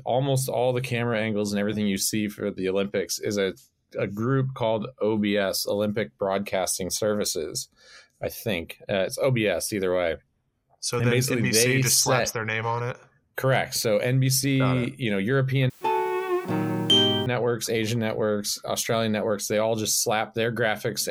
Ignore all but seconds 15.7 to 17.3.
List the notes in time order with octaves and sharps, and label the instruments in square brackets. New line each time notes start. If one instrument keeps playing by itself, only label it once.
[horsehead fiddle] F#4 [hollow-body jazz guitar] A4 G#5 A5
[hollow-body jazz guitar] A#2 D#3 [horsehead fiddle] F#3
[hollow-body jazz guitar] G#2 B2 D#4 [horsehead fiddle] G4 [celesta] G7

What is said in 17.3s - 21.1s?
networks, Asian networks, Australian networks, they all just slap their graphics